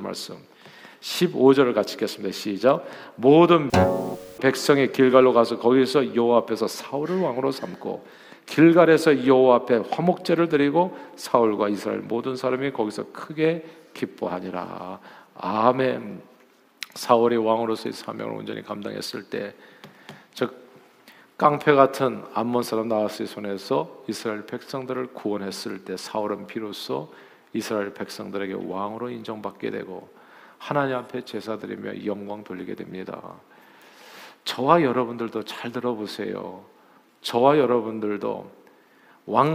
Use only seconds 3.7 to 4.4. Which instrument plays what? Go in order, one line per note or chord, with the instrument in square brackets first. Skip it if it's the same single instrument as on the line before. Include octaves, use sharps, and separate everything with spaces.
[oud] F#2 [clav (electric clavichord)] C3 F#3 A3 C#4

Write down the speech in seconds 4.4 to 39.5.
백성이 길갈로 가서 거기서 여호와 앞에서 사울을 왕으로 삼고 길갈에서 여호와 앞에 화목제를 드리고 사울과 이스라엘 모든 사람이 거기서 크게 기뻐하니라. 아멘. 사울이 왕으로서의 사명을 온전히 감당했을 때, 즉 깡패 같은 암몬 사람 나하스의 손에서 이스라엘 백성들을 구원했을 때 사울은 비로소 이스라엘 백성들에게 왕으로 인정받게 되고 하나님 앞에 제사 드리며 영광 돌리게 됩니다. 저와 여러분들도 잘 들어보세요. 저와 여러분들도 왕